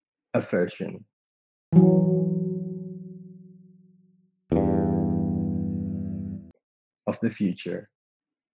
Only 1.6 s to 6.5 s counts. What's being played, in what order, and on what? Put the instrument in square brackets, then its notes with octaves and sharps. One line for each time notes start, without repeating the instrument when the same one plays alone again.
[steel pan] E3 F#3
[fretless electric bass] E2 G2